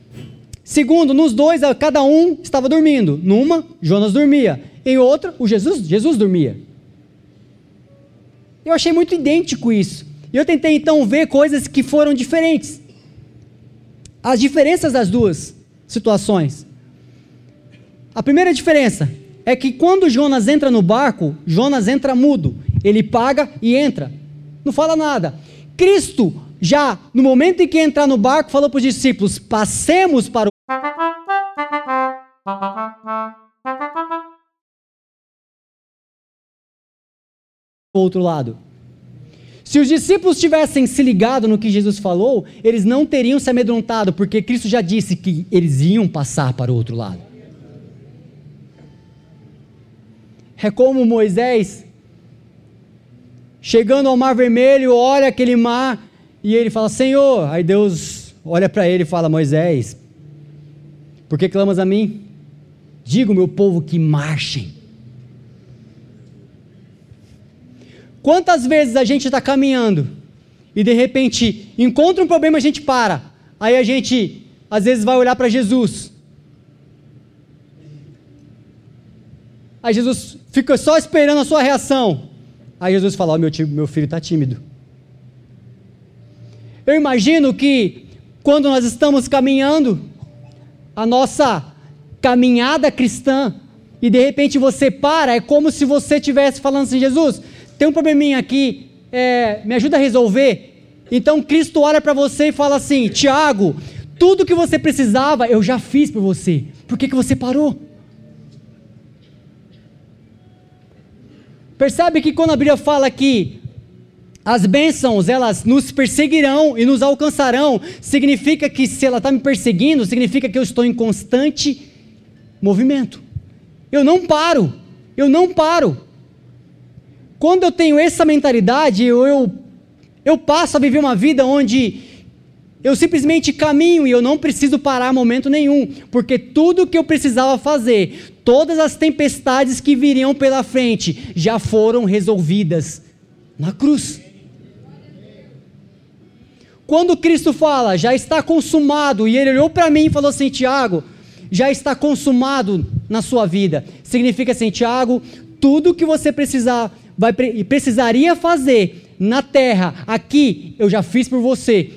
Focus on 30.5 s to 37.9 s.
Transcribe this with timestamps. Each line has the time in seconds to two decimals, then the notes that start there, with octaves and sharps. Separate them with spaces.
30.69 C4
30.83 D4
30.99 E4
31.29 G4
31.58 D4
31.72 D4
31.88 C4
32.47 G3
32.62 G3
32.76 A3
33.06 A3
33.66 C4
33.81 D4
33.96 E4
34.11 E4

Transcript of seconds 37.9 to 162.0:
o outro lado. Se os discípulos tivessem se ligado no que Jesus falou, eles não teriam se amedrontado, porque Cristo já disse que eles iam passar para o outro lado. É como Moisés, chegando ao Mar Vermelho, olha aquele mar e ele fala: Senhor. Aí Deus olha para ele e fala: Moisés, por que clamas a mim? Diga ao meu povo que marchem. Quantas vezes a gente está caminhando e de repente encontra um problema, a gente para. Aí a gente às vezes vai olhar para Jesus. Aí Jesus fica só esperando a sua reação. Aí Jesus fala: oh, meu, tio, meu filho está tímido. Eu imagino que quando nós estamos caminhando, a nossa caminhada cristã e de repente você para, é como se você estivesse falando assim: Jesus, tem um probleminha aqui, é, me ajuda a resolver. Então Cristo olha para você e fala assim: Tiago, tudo que você precisava eu já fiz por você, por que, que você parou? Percebe que quando a Bíblia fala que as bênçãos, elas nos perseguirão e nos alcançarão, significa que se ela está me perseguindo, significa que eu estou em constante movimento. Eu não paro, eu não paro. Quando eu tenho essa mentalidade, eu, eu, eu passo a viver uma vida onde eu simplesmente caminho e eu não preciso parar momento nenhum, porque tudo que eu precisava fazer, todas as tempestades que viriam pela frente, já foram resolvidas na cruz. Quando Cristo fala, já está consumado, e ele olhou para mim e falou assim: Tiago, já está consumado na sua vida. Significa assim, Tiago, tudo que você precisar, vai, precisaria fazer na terra, aqui, eu já fiz por você.